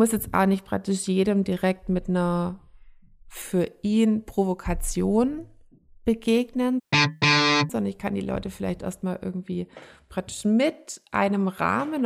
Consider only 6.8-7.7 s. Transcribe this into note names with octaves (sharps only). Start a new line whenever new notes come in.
D3
D3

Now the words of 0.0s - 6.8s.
muss jetzt auch nicht praktisch jedem direkt mit einer für ihn Provokation begegnen,